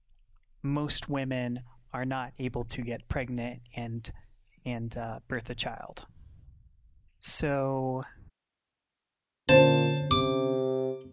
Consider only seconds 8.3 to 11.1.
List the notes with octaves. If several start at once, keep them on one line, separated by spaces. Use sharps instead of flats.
A#2 D3 C#4 C5 A5
C3 D6